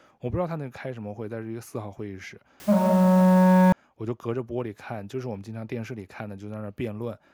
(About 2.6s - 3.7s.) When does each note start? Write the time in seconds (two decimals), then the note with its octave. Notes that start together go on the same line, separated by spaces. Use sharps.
2.68 G#3
2.73 F#3